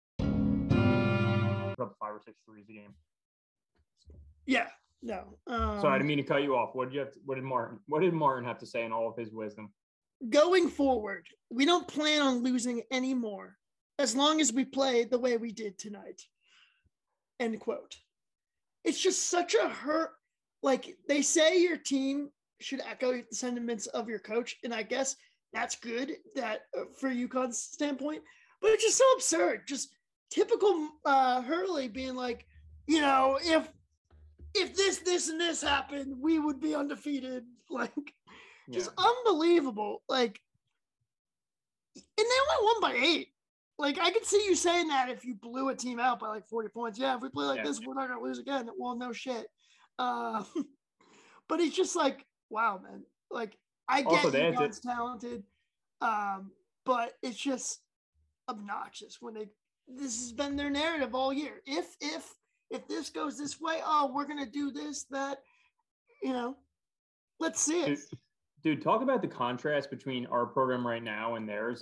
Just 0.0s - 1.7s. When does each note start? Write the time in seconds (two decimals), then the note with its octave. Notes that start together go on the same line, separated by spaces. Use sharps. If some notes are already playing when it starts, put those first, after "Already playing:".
0.19 E1 C#2 C#4
0.70 G#2 B2 G3 B3 F4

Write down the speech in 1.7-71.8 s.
put up five or six threes a game. Yeah, no. Um, Sorry, I didn't mean to cut you off. What did you have to, what did Martin what did Martin have to say in all of his wisdom? going forward, we don't plan on losing anymore as long as we play the way we did tonight. End quote. It's just such a hurt. Like they say your team should echo the sentiments of your coach. And I guess that's good that uh, for UConn's standpoint, but it's just so absurd. Just typical uh, Hurley being like, you know, if if this, this, and this happened, we would be undefeated. Like, just unbelievable. Like, and they only won by eight. Like, I could see you saying that if you blew a team out by like 40 points. Yeah, if we play like Yeah. this, we're not going to lose again. Well, no shit. Uh, but it's just like, wow, man. Like, I get Also, they had talented, um, but it's just obnoxious when they. This has been their narrative all year. If if if this goes this way, oh, we're gonna do this, that, you know. Let's see it. Dude, dude, talk about the contrast between our program right now and theirs.